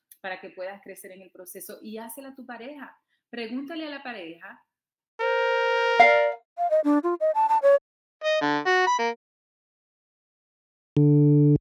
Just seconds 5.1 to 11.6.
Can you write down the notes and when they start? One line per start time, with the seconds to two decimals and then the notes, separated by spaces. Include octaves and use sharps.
5.21 A#4 C5
6.00 D5 F5
6.58 F5
6.70 D#5
6.84 D4
7.03 F4
7.20 D#5
7.35 A5
7.49 A5
7.63 C#5
8.24 D#5
8.41 D3
8.66 F#4
8.87 B5
8.99 A#3
10.97 D3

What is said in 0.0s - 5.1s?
para que puedas crecer en el proceso y hácela a tu pareja. Pregúntale a la pareja